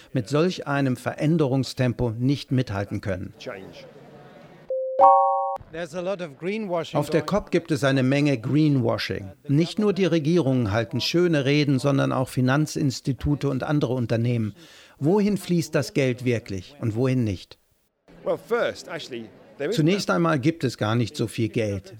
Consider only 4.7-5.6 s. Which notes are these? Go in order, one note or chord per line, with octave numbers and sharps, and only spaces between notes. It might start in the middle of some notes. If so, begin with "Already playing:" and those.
Already playing: C5
C#5 G5 A#5 C#6